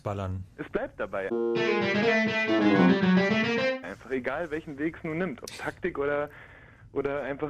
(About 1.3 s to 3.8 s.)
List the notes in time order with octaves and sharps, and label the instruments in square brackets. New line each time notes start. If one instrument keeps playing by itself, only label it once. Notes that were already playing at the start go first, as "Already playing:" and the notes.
Already playing: [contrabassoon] A#2
[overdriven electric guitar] A3
G#3
G3
G#3
A#3
A3
A3
[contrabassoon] A2 [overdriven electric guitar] A3
[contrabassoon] G#2
[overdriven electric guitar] G#3
[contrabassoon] G2
[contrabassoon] F2 [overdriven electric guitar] F#3
[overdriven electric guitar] G3
F#3
G3
A3
A#3
C4